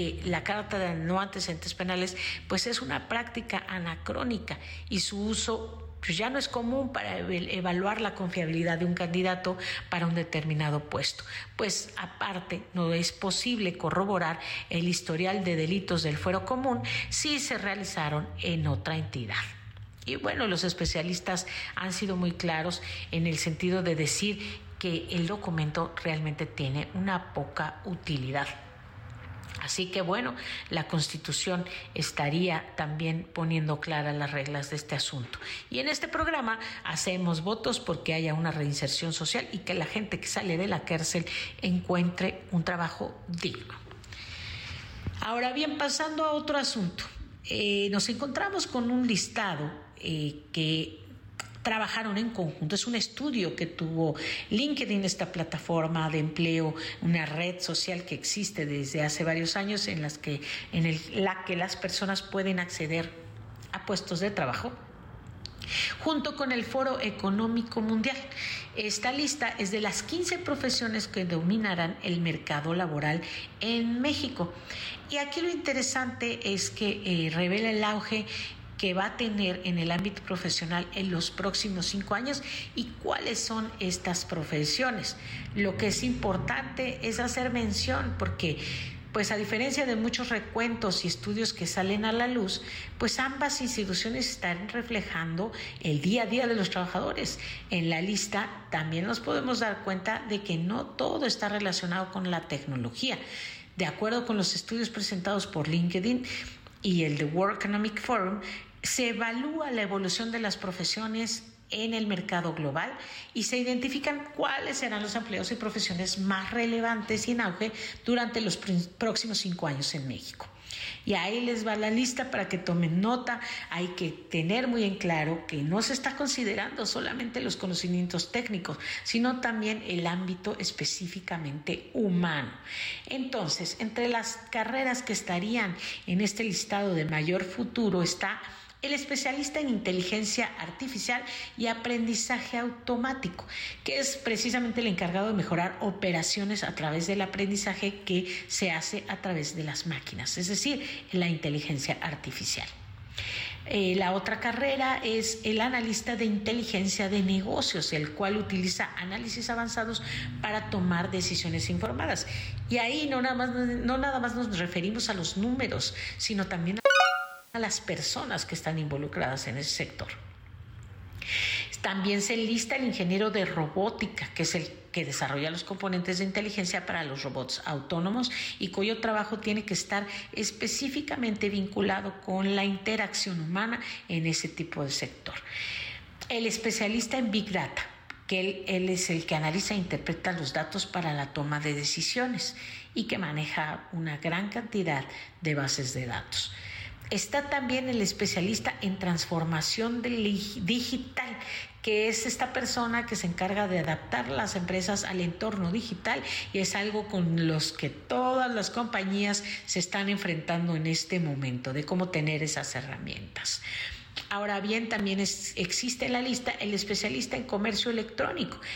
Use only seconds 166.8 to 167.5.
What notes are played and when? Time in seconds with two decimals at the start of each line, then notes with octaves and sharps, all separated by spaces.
166.85 C#5
166.90 F#6
166.95 D#6
167.00 F#5
167.05 F6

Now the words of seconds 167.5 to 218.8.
a las personas que están involucradas en ese sector. También se lista el ingeniero de robótica, que es el que desarrolla los componentes de inteligencia para los robots autónomos y cuyo trabajo tiene que estar específicamente vinculado con la interacción humana en ese tipo de sector. El especialista en Big Data, que él, es el que analiza e interpreta los datos para la toma de decisiones y que maneja una gran cantidad de bases de datos. Está también el especialista en transformación digital, que es esta persona que se encarga de adaptar las empresas al entorno digital y es algo con los que todas las compañías se están enfrentando en este momento, de cómo tener esas herramientas. Ahora bien, también existe en la lista el especialista en comercio electrónico,